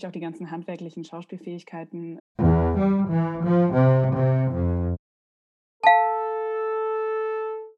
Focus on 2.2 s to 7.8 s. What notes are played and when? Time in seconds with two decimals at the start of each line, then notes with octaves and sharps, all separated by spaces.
2.42 E2
2.78 G3
3.10 E3
3.46 F3
3.75 C3
4.16 C3
4.55 F2
5.83 A4 F5 A5